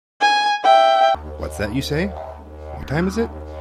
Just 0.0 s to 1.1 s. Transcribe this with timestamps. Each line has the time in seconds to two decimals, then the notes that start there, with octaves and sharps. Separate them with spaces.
0.21 G#5
0.64 E5 G5